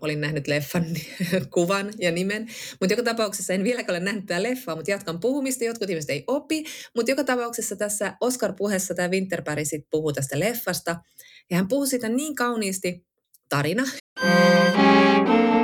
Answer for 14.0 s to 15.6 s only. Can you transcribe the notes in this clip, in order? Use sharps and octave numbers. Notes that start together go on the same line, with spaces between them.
F3 G3 C5 G6
F#3 G#3 C#4 G4 G#4
A#3 C4 D4 A4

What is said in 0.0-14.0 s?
Olin nähnyt leffan kuvan ja nimen, mutta joka tapauksessa en vieläkään ole nähnyt tätä leffaa, mutta jatkan puhumista. Jotkut ihmiset ei opi, mutta joka tapauksessa tässä Oscar-puheessa tämä Winterberg sitten puhuu tästä leffasta. Ja hän puhuu siitä niin kauniisti, tarina